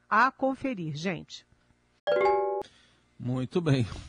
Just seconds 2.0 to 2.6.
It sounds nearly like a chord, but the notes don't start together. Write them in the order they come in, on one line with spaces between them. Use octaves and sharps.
D5 B4 F#4 G4 G#5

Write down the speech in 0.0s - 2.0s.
A conferir, gente.